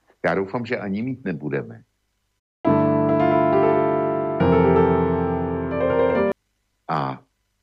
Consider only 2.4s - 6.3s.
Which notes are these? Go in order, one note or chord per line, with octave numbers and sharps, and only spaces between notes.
G2 D3 A3 E4
E4
F4
E4
G4
A4
G4
F2 C3 E3 A#4
A4
G4
A4
D5
C5
A#4
C5
C5
G3 A#3 D5